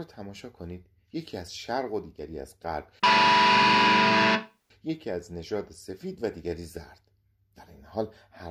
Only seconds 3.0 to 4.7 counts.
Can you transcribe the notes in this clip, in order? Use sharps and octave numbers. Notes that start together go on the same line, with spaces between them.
G3 A3